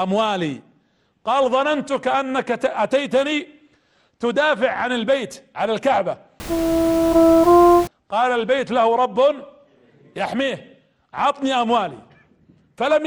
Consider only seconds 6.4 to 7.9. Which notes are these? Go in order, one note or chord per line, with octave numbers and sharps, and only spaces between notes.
E4
E4
F4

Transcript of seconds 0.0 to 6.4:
أموالي. قال ظننتك انك أتيتني تدافع عن البيت عن الكعبة.